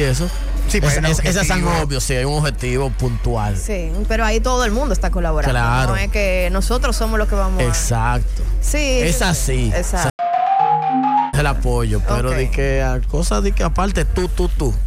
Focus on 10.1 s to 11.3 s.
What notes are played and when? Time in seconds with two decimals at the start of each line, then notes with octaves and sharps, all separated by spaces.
10.19 F5
10.33 F#5
10.46 G5
10.59 D#3 G#5
10.82 G5
10.89 C4
11.03 G#5
11.17 A#5